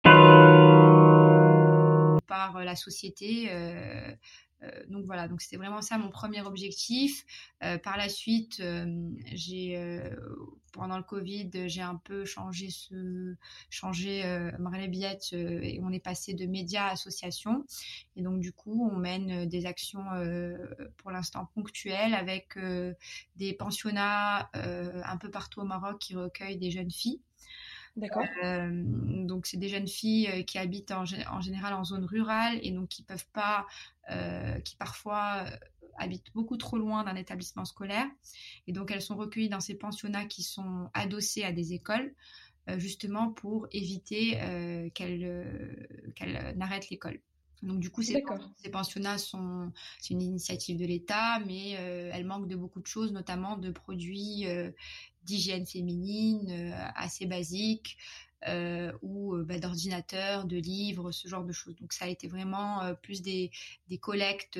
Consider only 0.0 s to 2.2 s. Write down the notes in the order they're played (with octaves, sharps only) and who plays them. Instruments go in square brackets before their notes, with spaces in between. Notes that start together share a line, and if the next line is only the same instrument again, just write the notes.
[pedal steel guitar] D#3 F#3 F4 B4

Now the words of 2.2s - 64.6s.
par la société. Donc voilà, donc c'était vraiment ça mon premier objectif. Euh, par la suite, euh, j'ai pendant le Covid, j'ai un peu changé ce changé Marley Billette et on est passé de médias à association. Et donc du coup, on mène des actions pour l'instant ponctuelles avec des pensionnats un peu partout au Maroc qui recueillent des jeunes filles. D'accord. Euh, donc c'est des jeunes filles euh, qui habitent en, général en zone rurale et donc qui peuvent pas, euh, qui parfois euh, habitent beaucoup trop loin d'un établissement scolaire et donc elles sont recueillies dans ces pensionnats qui sont adossés à des écoles justement pour éviter qu'elles qu'elles n'arrêtent l'école. Donc du coup, ces, ces pensionnats sont c'est une initiative de l'État, mais euh, elle manque de beaucoup de choses, notamment de produits euh, d'hygiène féminine euh, assez basiques ou bah, d'ordinateurs, de livres, ce genre de choses. Donc ça a été vraiment plus des, des collectes